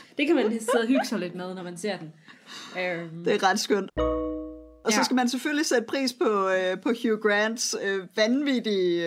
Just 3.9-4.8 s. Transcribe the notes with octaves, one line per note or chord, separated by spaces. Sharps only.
A#1 D#4 B4 D#5 C#6